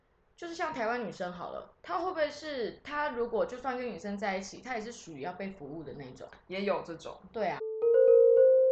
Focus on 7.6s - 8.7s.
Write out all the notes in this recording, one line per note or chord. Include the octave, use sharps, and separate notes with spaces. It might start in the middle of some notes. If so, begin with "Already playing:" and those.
Already playing: A4
A#4
C5
A#4
C5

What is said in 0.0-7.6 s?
就是像台湾女生好了，她会不会是她如果就算跟女生在一起，她也是属于要被服务的那种？也有这种，对啊。